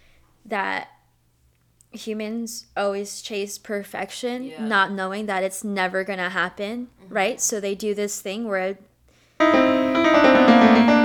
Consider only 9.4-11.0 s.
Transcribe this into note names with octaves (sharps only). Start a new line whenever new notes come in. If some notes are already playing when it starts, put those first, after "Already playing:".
Already playing: D#4 E4
C4
E4
D#4
D4
C4
B3
A#3
A3
A#3
D4